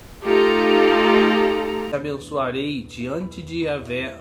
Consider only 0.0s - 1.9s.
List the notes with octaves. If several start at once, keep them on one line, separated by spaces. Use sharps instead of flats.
A3 D#4 F4 G4 A4 A#5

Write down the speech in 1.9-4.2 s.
abençoarei diante de Yahvé